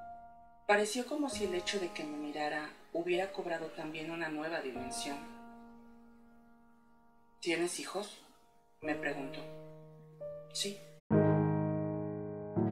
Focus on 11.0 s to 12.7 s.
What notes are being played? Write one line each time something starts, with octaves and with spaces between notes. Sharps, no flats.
G#2 D#3 G#3
A2 F#3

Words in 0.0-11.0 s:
Pareció como si el hecho de que me mirara hubiera cobrado también una nueva dimensión. ¿Tienes hijos? me preguntó. Sí,